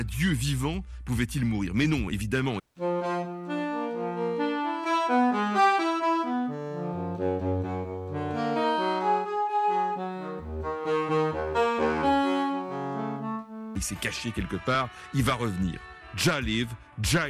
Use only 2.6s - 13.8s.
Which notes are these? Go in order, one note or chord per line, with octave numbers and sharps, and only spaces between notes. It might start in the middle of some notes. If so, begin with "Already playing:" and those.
F3
F3
F3
D4
A#3
F3
A#3
D4
E4
E4
B3
G#3
G4
E4
E4
B3
D3
F3
F#2
F#2
F#2
F#2
F#2
D3
A#3
D#4
F#3
G#4
G#4
G#4
F#3
F#3
D#3
D#2
D#3
D#3
D#3
D#2
A#3
D#2
C#4
F#3
F#3
C#3
A3
A3
A3